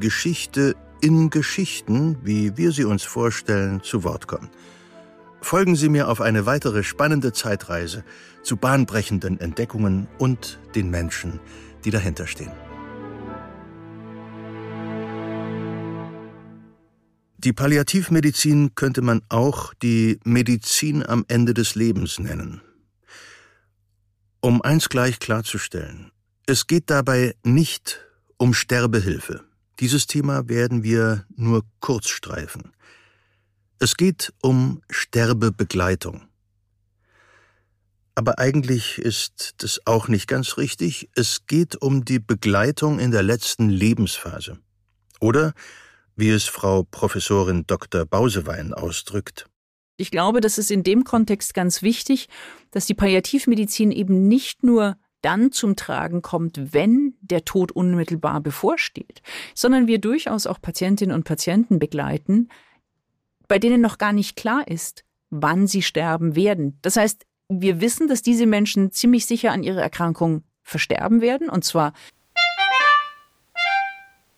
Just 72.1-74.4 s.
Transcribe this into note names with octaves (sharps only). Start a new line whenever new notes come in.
F5
G5
C5
D5
F5
G5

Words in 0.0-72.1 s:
Geschichte in Geschichten, wie wir sie uns vorstellen, zu Wort kommen. Folgen Sie mir auf eine weitere spannende Zeitreise zu bahnbrechenden Entdeckungen und den Menschen, die dahinter Die Palliativmedizin könnte man auch die Medizin am Ende des Lebens nennen. Um eins gleich klarzustellen, es geht dabei nicht um Sterbehilfe. Dieses Thema werden wir nur kurz streifen. Es geht um Sterbebegleitung. Aber eigentlich ist das auch nicht ganz richtig. Es geht um die Begleitung in der letzten Lebensphase. Oder wie es Frau Professorin Dr. Bausewein ausdrückt, ich glaube, das ist in dem Kontext ganz wichtig, dass die Palliativmedizin eben nicht nur dann zum Tragen kommt, wenn der Tod unmittelbar bevorsteht, sondern wir durchaus auch Patientinnen und Patienten begleiten, bei denen noch gar nicht klar ist, wann sie sterben werden. Das heißt, wir wissen, dass diese Menschen ziemlich sicher an ihrer Erkrankung versterben werden, und zwar